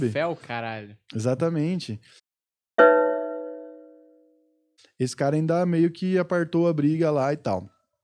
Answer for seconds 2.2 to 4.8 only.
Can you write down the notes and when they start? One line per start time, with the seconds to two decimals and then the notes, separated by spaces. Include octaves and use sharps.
2.78 D#4 B4 C#5 E5